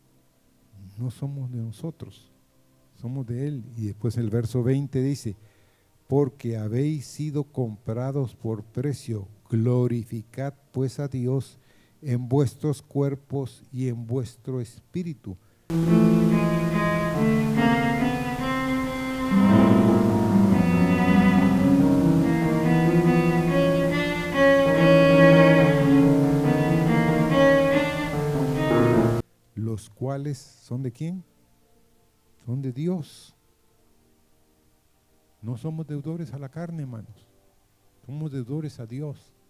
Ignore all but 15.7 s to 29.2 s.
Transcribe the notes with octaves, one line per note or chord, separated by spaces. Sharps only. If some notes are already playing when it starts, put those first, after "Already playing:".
Already playing: E3
F3
E3 A3
G#3
G#3
D3 A3
C3 A#3
C3 B3
C4
C4
G2
G#2
A2
A#2
B2
A#2
G#2
G2
F#2
F2 B3
F#2
F#2
G2
F#2
C3
C#3
D#3
E3
E3 A#3
D#3
E3 B3
F3
B3
C#4
D4
C#4
D#3
E3 C#4
E3
D#3
E3
D#3
D3
C#3
D3
D#3
D3
D#3 B3
E3
D#3 A#3
D#3
C#4
D4
D3
C3
D#4
A#2
B2
A2
A#2